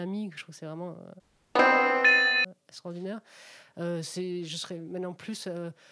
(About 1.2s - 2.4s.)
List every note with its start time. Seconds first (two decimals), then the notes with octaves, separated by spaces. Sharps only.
1.55 B3 C4
2.05 A6 D#7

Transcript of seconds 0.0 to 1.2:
Amie, que je trouve que c'est vraiment